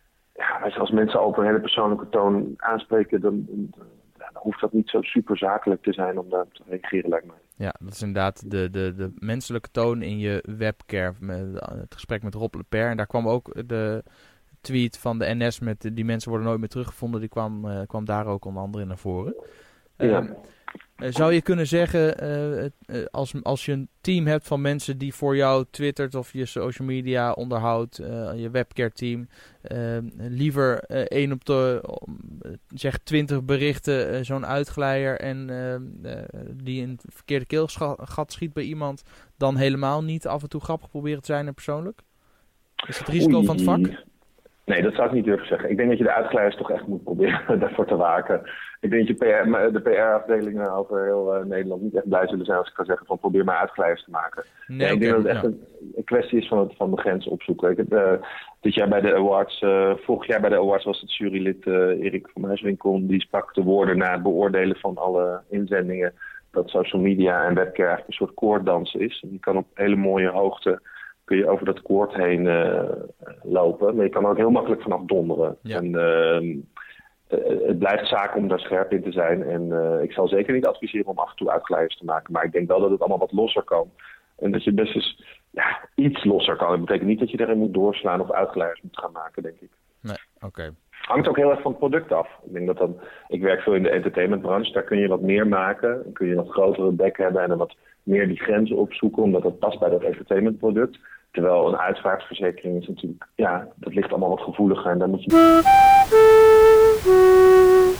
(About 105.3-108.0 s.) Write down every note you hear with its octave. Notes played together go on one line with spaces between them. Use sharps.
E4
G5
A4
F#4